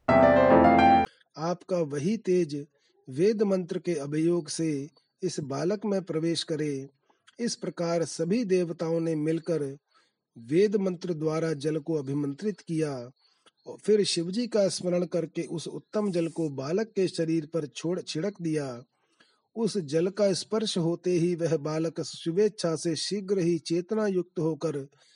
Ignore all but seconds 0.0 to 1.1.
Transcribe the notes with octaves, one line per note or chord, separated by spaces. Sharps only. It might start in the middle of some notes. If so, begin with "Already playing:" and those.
E2 C3 G3 E5
D5
C5
F2 E3 A3
F5
G5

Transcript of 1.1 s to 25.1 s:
आपका वही तेज वेद मंत्र के अभियोग से इस बालक में प्रवेश करे। इस प्रकार सभी देवताओं ने मिलकर वेद मंत्र द्वारा जल को अभिमंत्रित किया। फिर शिवजी का स्मरण करके उस उत्तम जल को बालक के शरीर पर छोड़ छिड़क दिया। उस जल का स्पर्श होते ही वह बालक शुभेच्छा से शीघ्र ही चेतना युक्त होकर